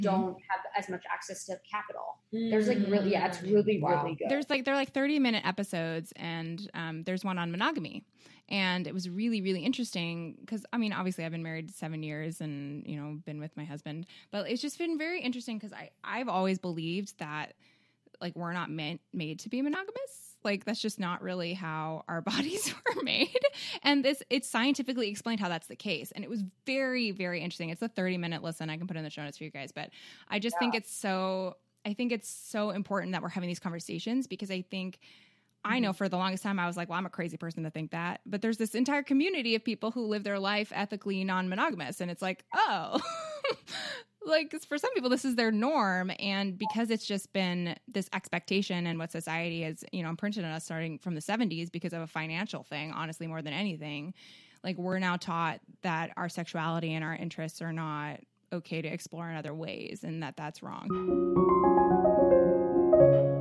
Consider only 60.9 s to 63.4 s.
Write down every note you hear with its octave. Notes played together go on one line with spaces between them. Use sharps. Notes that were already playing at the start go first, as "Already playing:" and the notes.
Already playing: F#3 D#6
C#4 F4
F#3 C#6
C6
C#4 F4 G#5
G#5
F#3 F#5
D#5
C#4 F4 C#5
C5
F#3
C#4 F4
D#5
C#3 C#5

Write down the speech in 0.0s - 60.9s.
don't have as much access to capital. There's like really yeah, it's really Wow. really good. There's like they're like 30 minute episodes and um, there's one on monogamy. And it was really, really interesting because I mean, obviously I've been married seven years and, you know, been with my husband, but it's just been very interesting because I, I've always believed that like we're not meant made to be monogamous. Like that's just not really how our bodies were made. And this it's scientifically explained how that's the case. And it was very, very interesting. It's a 30 minute listen. I can put in the show notes for you guys, but I just think it's so I think it's so important that we're having these conversations because I think I know mm-hmm. for the longest time I was like, well, I'm a crazy person to think that. But there's this entire community of people who live their life ethically non monogamous. And it's like, oh, like for some people, this is their norm. And because it's just been this expectation and what society has, you know, imprinted on us starting from the 70s because of a financial thing, honestly, more than anything, like we're now taught that our sexuality and our interests are not okay to explore in other ways and that that's wrong.